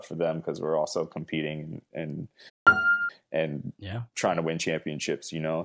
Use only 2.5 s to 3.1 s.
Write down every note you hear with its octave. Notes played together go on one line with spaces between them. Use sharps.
F6